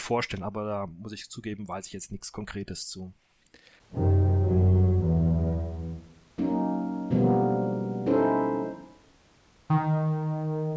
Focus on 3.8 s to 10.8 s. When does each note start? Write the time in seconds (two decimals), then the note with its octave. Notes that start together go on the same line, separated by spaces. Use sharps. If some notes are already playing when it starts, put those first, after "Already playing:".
3.92 F#2 C3 D#3
4.43 G1 F#2 F#3
5.00 E2
6.38 F#3 A#3 C#4 D#4
7.10 B2 D3 F3 G3 A#3 B3
8.06 C#4 D#4 E4 A4 C5
9.70 D#3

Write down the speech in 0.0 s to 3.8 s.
vorstellen, aber da muss ich zugeben, weiß ich jetzt nichts Konkretes zu.